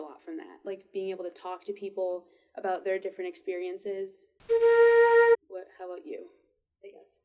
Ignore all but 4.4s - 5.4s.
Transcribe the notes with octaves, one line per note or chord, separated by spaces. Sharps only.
A#4
A#4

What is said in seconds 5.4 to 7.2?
What? How about you? I guess.